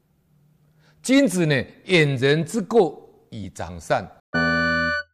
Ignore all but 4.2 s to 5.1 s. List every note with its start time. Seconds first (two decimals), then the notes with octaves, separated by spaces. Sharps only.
4.34 E2 D5 F#6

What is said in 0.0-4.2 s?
君子呢，掩人之过。以长善，